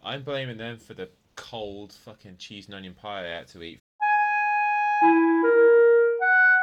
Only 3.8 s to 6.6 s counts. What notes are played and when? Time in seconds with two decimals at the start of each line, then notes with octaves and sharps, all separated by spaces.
4.02 G#5
5.02 E4
5.44 A#4
6.21 F#5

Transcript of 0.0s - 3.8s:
I'm blaming them for the cold fucking cheese and onion pie I had to eat